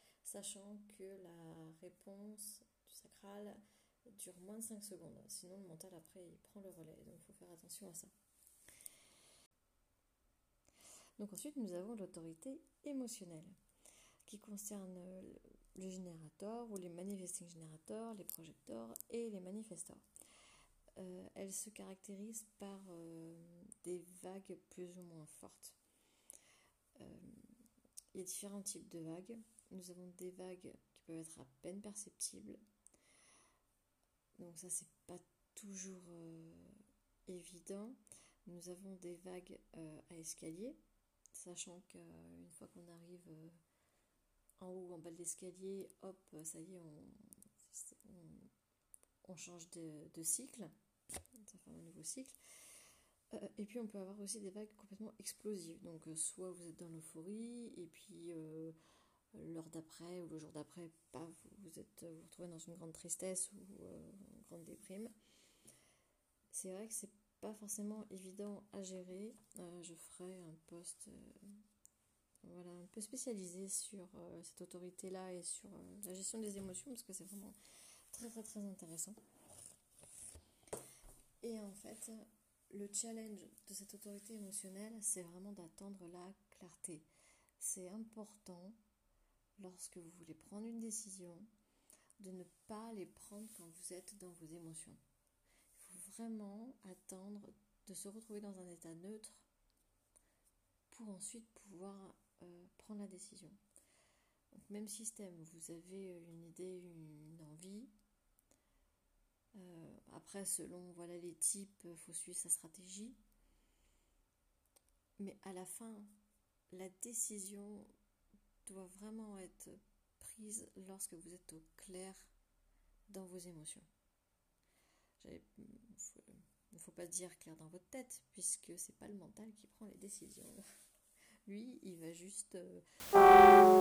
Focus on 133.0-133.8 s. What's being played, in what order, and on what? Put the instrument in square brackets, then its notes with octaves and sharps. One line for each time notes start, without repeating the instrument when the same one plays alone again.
[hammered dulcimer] F#3 G#3 [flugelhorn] G4